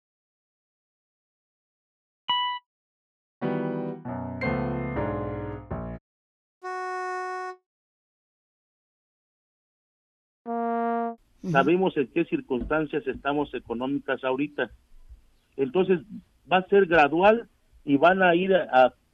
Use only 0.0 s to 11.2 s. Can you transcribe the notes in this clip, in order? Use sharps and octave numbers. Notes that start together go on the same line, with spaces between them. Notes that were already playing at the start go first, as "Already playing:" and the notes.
B5
D#3 E3 G3 B3 F#4
F#2 B2
C#2 F3 A3 B3 C5 C7
B1 G#2 G#3 D4
A#1
F#4
A#3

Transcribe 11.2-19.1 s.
Sabemos en qué circunstancias estamos económicas ahorita. Entonces va a ser gradual y van a ir a,